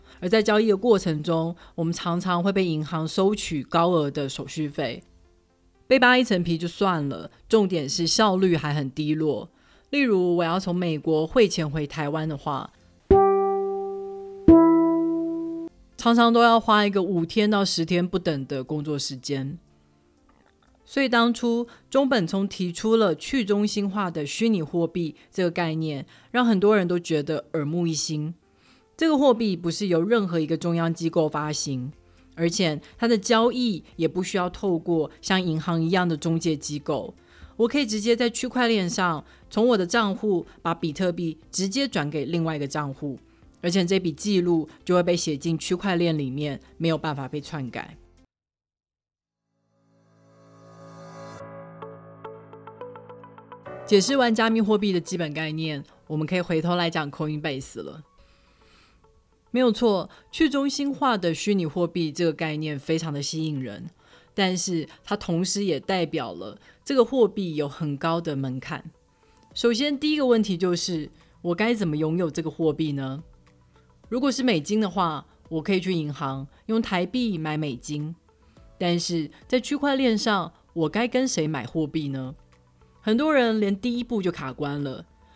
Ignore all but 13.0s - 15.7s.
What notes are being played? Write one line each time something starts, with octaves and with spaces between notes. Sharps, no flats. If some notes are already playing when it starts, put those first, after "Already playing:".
G4
E4